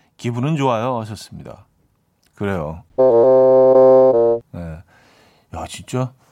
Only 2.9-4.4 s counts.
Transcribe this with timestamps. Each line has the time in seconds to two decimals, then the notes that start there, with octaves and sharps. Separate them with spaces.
2.98 C3
3.11 A#2
3.24 C3
3.74 C3
4.13 A#2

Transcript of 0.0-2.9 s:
기분은 좋아요. 하셨습니다. 그래요.